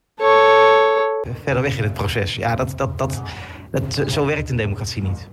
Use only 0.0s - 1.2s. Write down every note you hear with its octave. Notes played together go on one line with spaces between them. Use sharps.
A4 C#5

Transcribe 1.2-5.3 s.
verder weg in het proces. Ja, dat, dat, dat, dat, zo werkt een democratie niet.